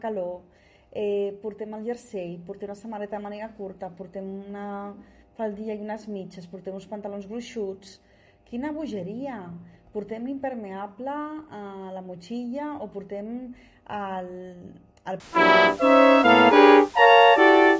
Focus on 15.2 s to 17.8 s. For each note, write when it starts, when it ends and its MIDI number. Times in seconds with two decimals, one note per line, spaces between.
15.36 15.68 34
15.36 15.68 43
15.36 15.68 54
15.36 15.68 64
15.81 16.19 61
15.81 16.19 63
15.81 16.19 72
15.81 16.19 73
15.81 16.19 76
16.23 16.50 45
16.23 16.50 58
16.23 16.50 59
16.23 16.50 69
16.23 16.50 77
16.52 16.81 62
16.52 16.81 67
16.52 16.81 68
16.52 16.81 70
16.52 16.81 71
16.52 16.81 73
16.97 17.34 70
16.97 17.34 73
16.97 17.34 77
16.97 17.34 81
16.97 17.34 82
17.37 17.72 64
17.37 17.72 66
17.37 17.72 67
17.37 17.72 69
17.37 17.72 74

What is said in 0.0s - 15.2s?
calor. Eh, portem el jersei, portem una samarreta de màniga curta, portem una faldilla i unes mitges, portem uns pantalons gruixuts. Quina bogeria! Portem l'impermeable a la motxilla o portem el, el